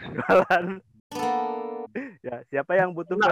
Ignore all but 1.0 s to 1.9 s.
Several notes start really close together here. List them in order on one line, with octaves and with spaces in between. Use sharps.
D4 B3 A4 A#3